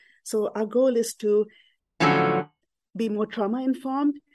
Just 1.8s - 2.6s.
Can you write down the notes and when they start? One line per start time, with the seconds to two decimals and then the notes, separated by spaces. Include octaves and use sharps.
2.00 A2 D3 F3 F#3 C#4 A4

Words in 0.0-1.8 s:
So our goal is to